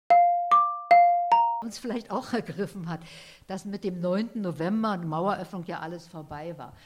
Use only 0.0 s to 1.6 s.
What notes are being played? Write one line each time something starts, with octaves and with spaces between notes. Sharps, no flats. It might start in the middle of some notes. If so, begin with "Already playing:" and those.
F5
D6
F5
A#5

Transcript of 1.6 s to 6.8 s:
uns vielleicht auch ergriffen hat, dass mit dem 9. November Maueröffnung ja alles vorbei war.